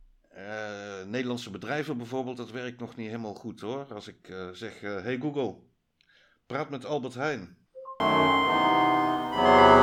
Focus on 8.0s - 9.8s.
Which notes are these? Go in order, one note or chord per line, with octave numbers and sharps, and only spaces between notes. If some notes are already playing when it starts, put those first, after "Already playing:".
Already playing: F#2 D#3 A3 C6
C3 E3 B3 D#4
E2 C3 F#3 B3 B5
C6
B5